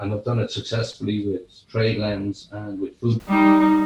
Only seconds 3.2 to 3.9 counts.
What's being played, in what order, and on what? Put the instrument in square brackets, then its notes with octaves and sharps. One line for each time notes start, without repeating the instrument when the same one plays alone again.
[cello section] G3 [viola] D#4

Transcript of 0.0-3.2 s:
and have done it successfully with TradeLens and with Food